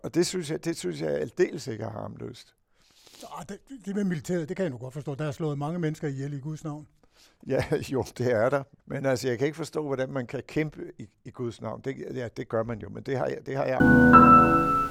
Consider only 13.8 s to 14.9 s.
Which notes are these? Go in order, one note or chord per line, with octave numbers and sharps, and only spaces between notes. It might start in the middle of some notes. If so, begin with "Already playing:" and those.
Already playing: E2 C#3 G#3 B3 F#6
E6